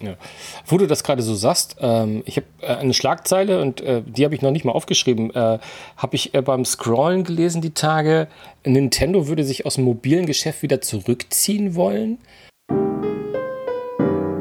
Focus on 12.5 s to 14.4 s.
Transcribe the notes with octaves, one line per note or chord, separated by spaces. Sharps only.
D2 C3 D#3 G3 G4
G#4
C5
B4
F#2 D#3 G3 A#3 C#4 B4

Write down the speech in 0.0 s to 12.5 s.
Ja. Wo du das gerade so sagst, ähm, ich habe äh, eine Schlagzeile und äh, die habe ich noch nicht mal aufgeschrieben. Äh, habe ich äh, beim Scrollen gelesen die Tage, Nintendo würde sich aus dem mobilen Geschäft wieder zurückziehen wollen.